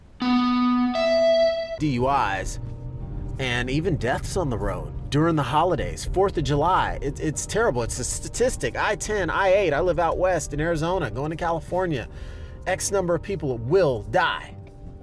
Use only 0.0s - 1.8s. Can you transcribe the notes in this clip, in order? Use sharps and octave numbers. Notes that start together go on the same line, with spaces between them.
B3
E5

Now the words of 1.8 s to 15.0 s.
DUIs and even deaths on the road during the holidays. Fourth of July, it, it's terrible. It's a statistic. I 10, I 8, I live out west in Arizona, going to California. X number of people will die.